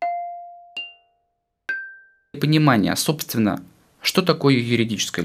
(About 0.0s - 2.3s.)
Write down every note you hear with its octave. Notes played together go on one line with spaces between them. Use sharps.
F5
F7
G6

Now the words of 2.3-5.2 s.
понимания, собственно, что такое юридическое